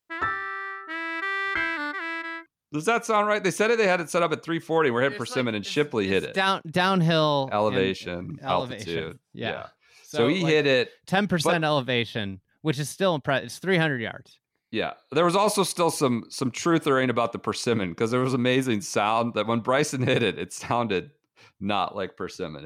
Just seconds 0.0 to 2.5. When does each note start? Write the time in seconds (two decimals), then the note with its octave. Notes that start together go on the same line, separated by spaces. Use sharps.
0.10 E4
0.22 G4 E6 A6
0.88 E4
1.22 G4
1.55 E4 G6 C7
1.77 D4
1.93 G4
2.01 E4
2.23 E4